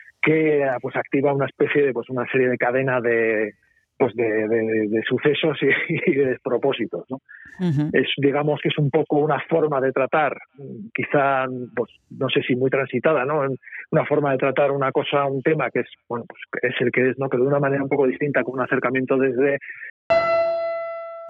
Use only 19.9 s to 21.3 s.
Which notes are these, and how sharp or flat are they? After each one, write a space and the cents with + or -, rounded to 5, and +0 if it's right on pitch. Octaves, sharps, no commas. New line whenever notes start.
E5 +20